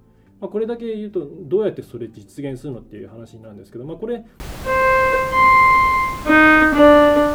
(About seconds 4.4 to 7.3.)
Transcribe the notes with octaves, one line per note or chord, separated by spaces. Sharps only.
C5
C6
D#4
D4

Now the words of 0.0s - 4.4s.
まあ、これだけ言うとどうやってそれ実現するのっていう話なんですけど、まあ、これ